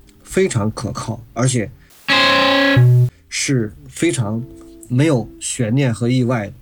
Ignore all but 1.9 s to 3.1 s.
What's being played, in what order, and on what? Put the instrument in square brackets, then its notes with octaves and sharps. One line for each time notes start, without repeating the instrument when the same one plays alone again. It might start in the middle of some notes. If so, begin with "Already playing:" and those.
[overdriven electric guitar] C#4 C5
[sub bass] B2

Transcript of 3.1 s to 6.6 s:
是非常没有悬念和意外的。